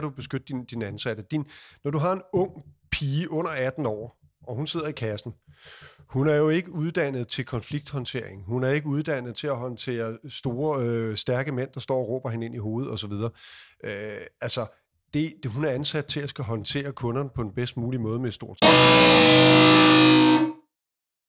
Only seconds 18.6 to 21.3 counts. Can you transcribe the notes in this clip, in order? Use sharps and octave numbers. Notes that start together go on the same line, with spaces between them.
D#4 B4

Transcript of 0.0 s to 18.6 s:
du beskytte dine din ansatte. Din, når du har en ung pige under 18 år, og hun sidder i kassen. Hun er jo ikke uddannet til konflikthåndtering. Hun er ikke uddannet til at håndtere store, øh, stærke mænd, der står og råber hende ind i hovedet osv. Øh, altså, det, det, hun er ansat til at skal håndtere kunderne på den bedst mulige måde med et stort